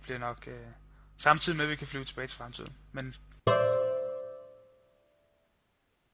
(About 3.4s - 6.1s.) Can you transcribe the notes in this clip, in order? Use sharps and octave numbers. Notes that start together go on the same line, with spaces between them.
C5 D5 E5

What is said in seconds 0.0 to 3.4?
bliver nok... Øh, samtidig med, at vi kan flyve tilbage til fremtiden. Men